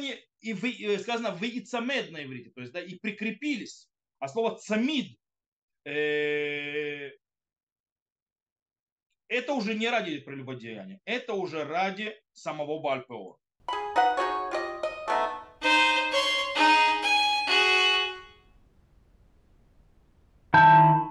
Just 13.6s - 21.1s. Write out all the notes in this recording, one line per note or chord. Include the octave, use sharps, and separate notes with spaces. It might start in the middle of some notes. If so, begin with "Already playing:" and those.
G#4 B5
D#4 B4 F#5
D#4 F#4 G#4 C#5
F4 G4 D#5
D#5
A3 B3 D#4
D#4 C5
C#5 C6
D#4 G#4
G#5
F#4 G#4
D#3 E4 A5 G6